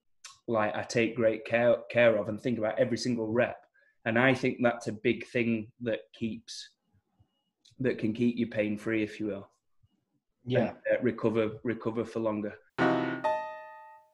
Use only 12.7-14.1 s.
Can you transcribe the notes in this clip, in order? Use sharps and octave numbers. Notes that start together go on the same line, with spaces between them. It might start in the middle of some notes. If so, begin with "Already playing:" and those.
C3 E3 F3 D#4 F#4
D#5 A5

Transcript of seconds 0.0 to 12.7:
like I take great care care of and think about every single rep and I think that's a big thing that keeps that can keep you pain free, if you will. Yeah, and, uh, recover recover for longer,